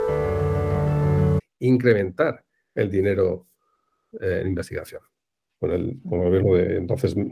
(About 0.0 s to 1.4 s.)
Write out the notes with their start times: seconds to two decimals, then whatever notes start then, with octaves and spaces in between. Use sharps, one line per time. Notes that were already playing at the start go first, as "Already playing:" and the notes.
Already playing: G4 A4 B4
0.08 D2
0.23 F#2
0.39 D3
0.55 D3
0.70 G1
0.86 G1 A4
1.02 F#2
1.17 F#3